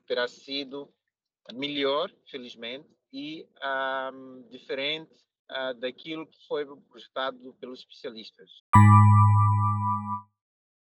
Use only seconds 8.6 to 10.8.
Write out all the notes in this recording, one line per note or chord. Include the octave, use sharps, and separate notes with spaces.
G#2 B5 D6